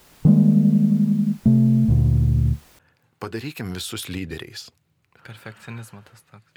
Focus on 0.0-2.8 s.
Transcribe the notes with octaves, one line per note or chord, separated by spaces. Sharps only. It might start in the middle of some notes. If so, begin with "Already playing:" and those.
D#3 G3 G#3 A#3
C3 A3
D2 A#2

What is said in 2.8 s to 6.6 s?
Padarykim visus lyderiais. Perfekcionizmo tas toks.